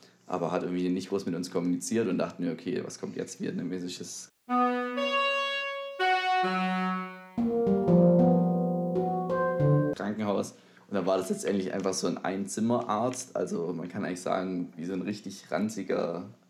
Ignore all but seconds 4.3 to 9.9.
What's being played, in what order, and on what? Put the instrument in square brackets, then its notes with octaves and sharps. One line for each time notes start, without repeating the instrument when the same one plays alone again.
[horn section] B3
C#5
F#4
F#3
[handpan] A#3
G3
F3
B3
F#4
C5
D3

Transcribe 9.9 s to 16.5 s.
Krankenhaus. Und dann war das letztendlich einfach so ein Einzimmerarzt, also man kann eigentlich sagen, wie so ein richtig ranziger